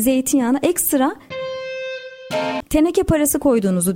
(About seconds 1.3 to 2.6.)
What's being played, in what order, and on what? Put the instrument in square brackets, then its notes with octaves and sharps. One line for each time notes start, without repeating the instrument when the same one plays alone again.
[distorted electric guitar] C5
[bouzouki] A#3 D#4 A4 [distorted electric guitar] C4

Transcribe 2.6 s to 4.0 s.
teneke parası koyduğunuzu